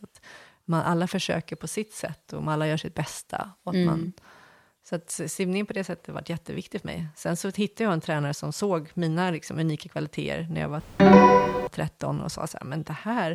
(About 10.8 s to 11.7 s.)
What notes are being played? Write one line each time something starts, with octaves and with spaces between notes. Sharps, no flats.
G3
F#4
B4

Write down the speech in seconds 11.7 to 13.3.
13 och sa så här, men det här...